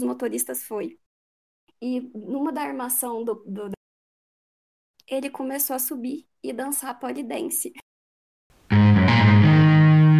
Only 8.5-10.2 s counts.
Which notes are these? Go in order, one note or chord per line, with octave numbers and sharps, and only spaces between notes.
G#2
F#2
A#2
G#2
D#3